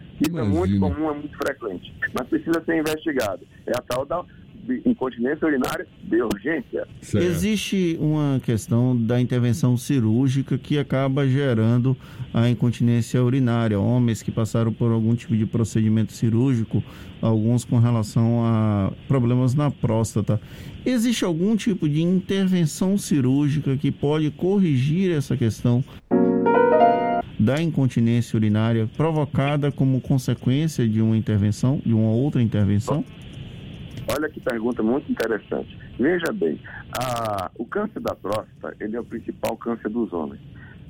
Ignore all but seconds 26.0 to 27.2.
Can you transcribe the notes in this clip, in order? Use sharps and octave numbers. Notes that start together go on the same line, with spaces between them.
B2 F#3 A#3 C#4
A#4
B4
D#5
F5